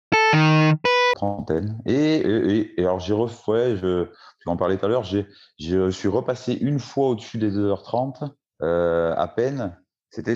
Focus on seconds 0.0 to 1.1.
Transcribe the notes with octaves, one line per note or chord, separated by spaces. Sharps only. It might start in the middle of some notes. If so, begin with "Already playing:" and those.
A4
D#3
B4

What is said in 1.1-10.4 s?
trentaine. Et, et, et alors j'ai refait, je, en parlais tout à l'heure, j'ai, je suis repassé une fois au-dessus des 2h30 euh, à peine. C'était